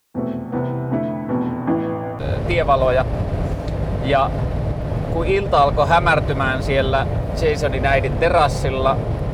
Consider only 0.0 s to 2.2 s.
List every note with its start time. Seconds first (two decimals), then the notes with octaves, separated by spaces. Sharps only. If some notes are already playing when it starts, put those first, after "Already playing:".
0.14 F1 E2 B2 A3 C4
0.52 C2 C3 E3 B3
0.91 F2 D3 A3 E4
1.29 F1 E2 B2
1.67 A1 A2 E3 B3